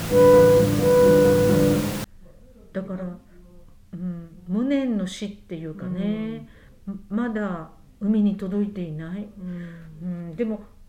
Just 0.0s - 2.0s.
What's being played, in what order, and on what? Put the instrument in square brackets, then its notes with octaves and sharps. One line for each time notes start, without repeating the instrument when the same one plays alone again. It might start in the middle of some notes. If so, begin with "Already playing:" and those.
Already playing: [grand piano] A1
[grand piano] G2 D3 F3 [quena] B4
[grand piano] A1
G2 D3 F3
[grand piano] A1 [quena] B4
[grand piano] G2 D3 F3
A1
G2 D3 F3
G#2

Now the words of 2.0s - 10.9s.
だから、うん、無念の死っていうかね、うん、まだ海に届いていない、うん、でも